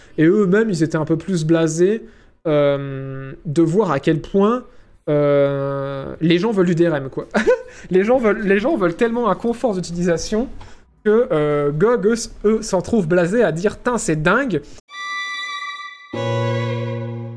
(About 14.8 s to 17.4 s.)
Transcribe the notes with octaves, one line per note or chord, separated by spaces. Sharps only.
D6 B6
A#2 B4 C#5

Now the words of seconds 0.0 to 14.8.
et eux-mêmes, ils étaient un peu plus blasés de voir à quel point les gens veulent du DRM, quoi. les, gens veulent, tellement un confort d'utilisation que GOG, eux, eux, s'en trouvent blasés à dire Tain, c'est dingue,